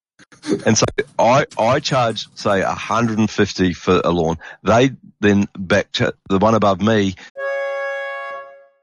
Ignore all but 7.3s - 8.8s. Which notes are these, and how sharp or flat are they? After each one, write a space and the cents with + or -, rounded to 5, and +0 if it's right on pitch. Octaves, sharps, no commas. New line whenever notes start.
G#4 -45 C#5 +0 F5 -30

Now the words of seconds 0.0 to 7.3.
And so I, I charge, say, 150 for a lawn. They then back, ch- the one above me